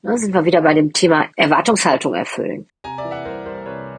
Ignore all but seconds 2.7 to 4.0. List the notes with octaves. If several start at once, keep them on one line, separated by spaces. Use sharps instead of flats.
C3 G#5 A#5
D5 E5
E3
E5 F#5
C2 A#4 C5
C2 A#4 C5
C3 B4 C#5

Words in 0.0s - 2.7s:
Ne? Sind wir wieder bei dem Thema Erwartungshaltung erfüllen.